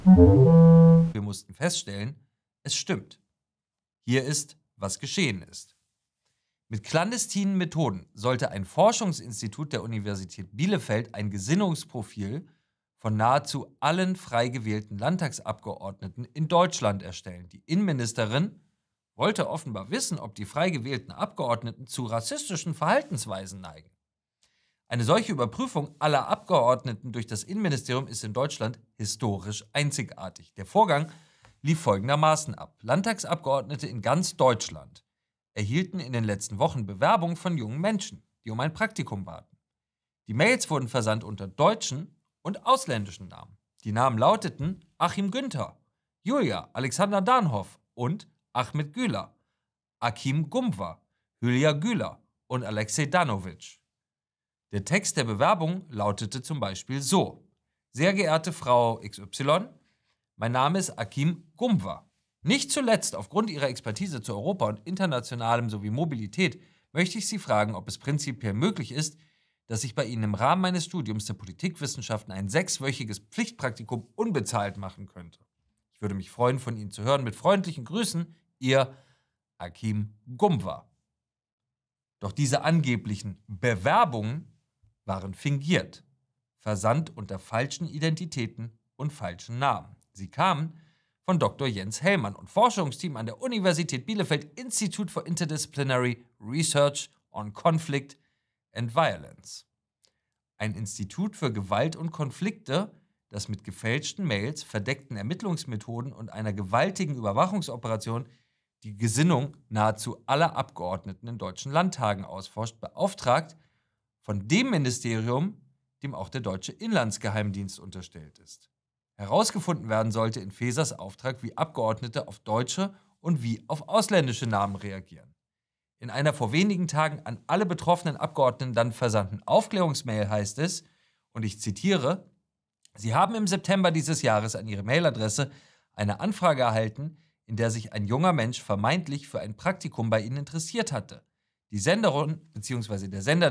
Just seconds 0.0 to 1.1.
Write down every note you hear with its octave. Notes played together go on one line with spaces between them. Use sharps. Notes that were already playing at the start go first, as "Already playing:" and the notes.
F#3
F2
G2
C3
E3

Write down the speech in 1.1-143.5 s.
wir mussten feststellen, es stimmt. Hier ist, was geschehen ist. Mit clandestinen Methoden sollte ein Forschungsinstitut der Universität Bielefeld ein Gesinnungsprofil von nahezu allen frei gewählten Landtagsabgeordneten in Deutschland erstellen. Die Innenministerin wollte offenbar wissen, ob die frei gewählten Abgeordneten zu rassistischen Verhaltensweisen neigen. Eine solche Überprüfung aller Abgeordneten durch das Innenministerium ist in Deutschland historisch einzigartig. Der Vorgang lief folgendermaßen ab. Landtagsabgeordnete in ganz Deutschland erhielten in den letzten Wochen Bewerbungen von jungen Menschen, die um ein Praktikum baten. Die Mails wurden versandt unter deutschen und ausländischen Namen. Die Namen lauteten Achim Günther, Julia Alexander Danhoff und Ahmed Güler, Akim Gumwa, Hülya Güler und Alexei Danovic. Der Text der Bewerbung lautete zum Beispiel so: Sehr geehrte Frau XY, mein Name ist Akim Gumwa. Nicht zuletzt aufgrund Ihrer Expertise zu Europa und internationalem sowie Mobilität möchte ich Sie fragen, ob es prinzipiell möglich ist, dass ich bei Ihnen im Rahmen meines Studiums der Politikwissenschaften ein sechswöchiges Pflichtpraktikum unbezahlt machen könnte. Ich würde mich freuen, von Ihnen zu hören. Mit freundlichen Grüßen, ihr Akim Gumwa. Doch diese angeblichen Bewerbungen waren fingiert, versandt unter falschen Identitäten und falschen Namen. Sie kamen von Dr. Jens Hellmann und Forschungsteam an der Universität Bielefeld Institute for Interdisciplinary Research on Conflict and Violence. Ein Institut für Gewalt und Konflikte, das mit gefälschten Mails, verdeckten Ermittlungsmethoden und einer gewaltigen Überwachungsoperation die Gesinnung nahezu aller Abgeordneten in deutschen Landtagen ausforscht, beauftragt von dem Ministerium, dem auch der deutsche Inlandsgeheimdienst unterstellt ist. Herausgefunden werden sollte in Fesers Auftrag, wie Abgeordnete auf deutsche und wie auf ausländische Namen reagieren. In einer vor wenigen Tagen an alle betroffenen Abgeordneten dann versandten Aufklärungsmail heißt es, und ich zitiere, Sie haben im September dieses Jahres an Ihre Mailadresse eine Anfrage erhalten, in der sich ein junger Mensch vermeintlich für ein Praktikum bei Ihnen interessiert hatte. Die Senderin bzw. der Sender